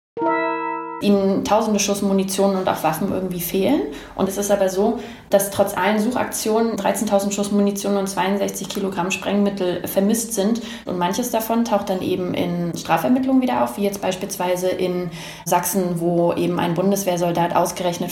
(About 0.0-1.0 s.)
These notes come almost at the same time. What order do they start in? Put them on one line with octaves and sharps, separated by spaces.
A#4 E4 E5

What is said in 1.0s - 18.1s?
ihnen tausende Schuss Munition und auch Waffen irgendwie fehlen. Und es ist aber so, dass trotz allen Suchaktionen 13.000 Schuss Munition und 62 Kilogramm Sprengmittel vermisst sind. Und manches davon taucht dann eben in Strafermittlungen wieder auf, wie jetzt beispielsweise in Sachsen, wo eben ein Bundeswehrsoldat ausgerechnet